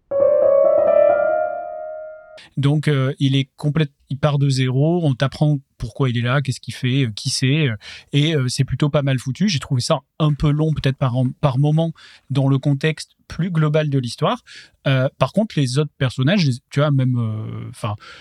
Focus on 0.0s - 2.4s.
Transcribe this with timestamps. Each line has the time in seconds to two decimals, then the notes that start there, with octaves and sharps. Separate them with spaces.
0.11 C#5
0.20 C5 D5
0.42 C#5 D#5
0.64 D5 E5
0.78 D#5
0.87 D5 E5
1.09 D#5 F5